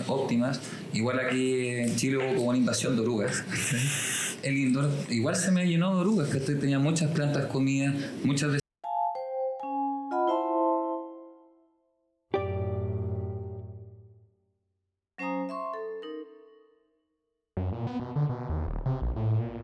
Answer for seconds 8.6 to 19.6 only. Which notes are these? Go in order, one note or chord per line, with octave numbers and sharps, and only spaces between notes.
F5 G#5 A5
C5 G5
C#4 G#5
F4 D#5 F#5 B5
E4 C5 E5 A5 C6
F#2 A2 G4 D5
F#3 C#4 C5 G#5 A#5 D#6
E5 C6 C#6
A4
D#4 A#4
F#2
A#2
B3
B2
D3
B2
D#2
D#1
C3
A#1
A2
A#2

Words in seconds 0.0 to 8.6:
óptimas, igual aquí en Chile hubo como una invasión de orugas. El indoor igual se me llenó de orugas, que tenía muchas plantas comidas, muchas de